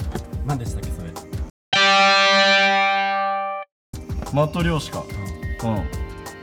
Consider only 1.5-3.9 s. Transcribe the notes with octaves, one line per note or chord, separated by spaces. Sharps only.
D5 G5